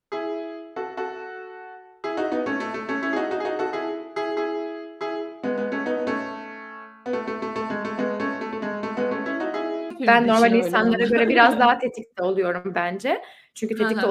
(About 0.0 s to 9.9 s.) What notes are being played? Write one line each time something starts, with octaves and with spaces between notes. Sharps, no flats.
E4 G#4
F#4 A4
F#4 A4
E4 G#4
D#4 F#4
B3 D#4
A3 C#4
A3
A3
A3 C#4
C#4 E4
G#4
D#4 F#4
D#4 F#4
G#4
D#4 F#4
F#4 A4
E4 G#4
E4 G#4
E4 G#4
E4 G#4
G#3 B3
G#3 B3
A3 C#4
B3 D#4
B3
A3 C#4
B3
A3
A3
A3
A3
G#3
A3
G#3 B3
A3 C#4
A3
A3
G#3
A3
G#3 B3
A3 C#4
C#4 E4
D#4 F#4
E4 G#4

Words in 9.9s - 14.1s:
ben normal insanlara göre biraz daha tetikte oluyorum bence. Çünkü tetikte hı.